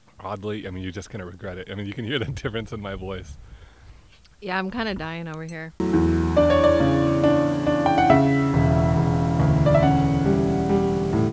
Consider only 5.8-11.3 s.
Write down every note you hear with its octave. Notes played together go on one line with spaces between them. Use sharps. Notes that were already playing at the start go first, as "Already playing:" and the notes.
Already playing: E2 F#3 A3
E2
D4 D5
C#5
D5
C#3
D4
D4
G5
F#5
C#3 E5
E1
E1
D2
D5
E5
C#4 F#5
G3
G3
A2